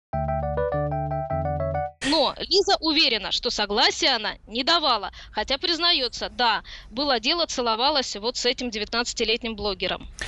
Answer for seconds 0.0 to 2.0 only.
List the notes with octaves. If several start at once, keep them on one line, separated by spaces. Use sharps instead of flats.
D2 D3 E5 G5
E5 G5
D5 F#5
B4 D5
D2 D3 D5 F#5
E5 G5
E5 G5
E2 D3 E5 G5
D5 F#5
C#5 E5
D5 F#5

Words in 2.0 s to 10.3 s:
Но Лиза уверена, что согласия она не давала. Хотя признается, да, было дело, целовалась вот с этим 19-летним блогером.